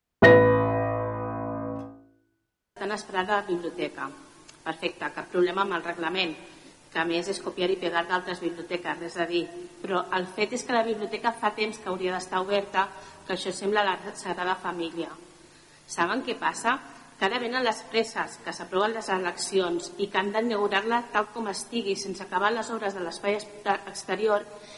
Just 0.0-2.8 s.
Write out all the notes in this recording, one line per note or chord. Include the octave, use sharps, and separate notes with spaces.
A1 B4 A#6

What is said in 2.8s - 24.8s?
tan esperada biblioteca. Perfecte, cap problema amb el reglament, que a més és copiar i pegar d'altres biblioteques, res a dir. Però el fet és que la biblioteca fa temps que hauria d'estar oberta, que això sembla la Sagrada Família. Saben què passa? Que ara venen les presses, que s'aproven les eleccions i que han d'inaugurar-la tal com estigui, sense acabar les obres de l'espai exterior